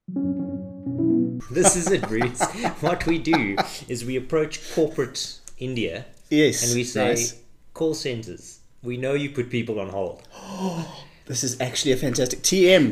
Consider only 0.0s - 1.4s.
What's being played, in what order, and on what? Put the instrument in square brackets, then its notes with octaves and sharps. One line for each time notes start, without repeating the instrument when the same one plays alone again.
[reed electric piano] F#3
C#4
F#2
F#3 C#4
F#2
F#2
B2 C#4
F#3 E4
B3
B2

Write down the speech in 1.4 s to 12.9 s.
This is it, Bruce. what we do is we approach corporate India Yes, and we say, nice. call centers. We know you put people on hold. This is actually a fantastic TM.